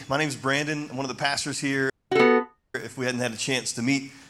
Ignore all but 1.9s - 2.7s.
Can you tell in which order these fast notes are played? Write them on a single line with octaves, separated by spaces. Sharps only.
F#4 A4 B3